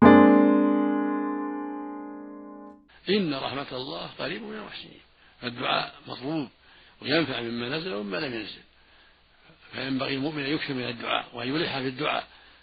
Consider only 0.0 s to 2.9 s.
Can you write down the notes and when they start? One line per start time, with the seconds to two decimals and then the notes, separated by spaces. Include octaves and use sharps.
0.02 G#3 A#3 C4 D4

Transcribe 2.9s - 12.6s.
إن رحمة الله قريب من المحسنين الدعاء مطلوب وينفع مما نزل ومما لم ينزل. فينبغي المؤمن أن يكثر من الدعاء وأن يلح في الدعاء.